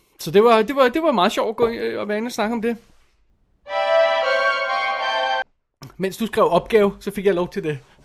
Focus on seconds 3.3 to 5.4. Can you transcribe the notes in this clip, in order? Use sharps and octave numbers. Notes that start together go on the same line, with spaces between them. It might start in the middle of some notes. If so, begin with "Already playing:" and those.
D5 E5 G5 B5
C5 C#5 C#6 F6 G6
D#5 F5 G5 C6 C#6
C5 E5 G5 A5 G6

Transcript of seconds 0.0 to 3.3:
så det var, det var, det var meget sjovt at gå og være inde og snakke om det.